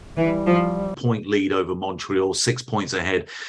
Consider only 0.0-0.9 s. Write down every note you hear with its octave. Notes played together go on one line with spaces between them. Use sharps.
E3 G3
F3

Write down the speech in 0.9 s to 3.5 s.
point lead over Montreal, six points ahead